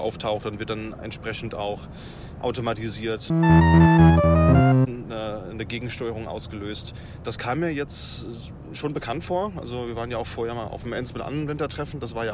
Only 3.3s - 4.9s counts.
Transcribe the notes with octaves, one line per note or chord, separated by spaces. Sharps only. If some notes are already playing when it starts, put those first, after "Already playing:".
Already playing: E3
A5
E2
A#5
E3
A5
E2 G#5
D5
E2
D#5
C3
F5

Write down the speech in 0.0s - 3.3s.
auftaucht, dann wird dann entsprechend auch automatisiert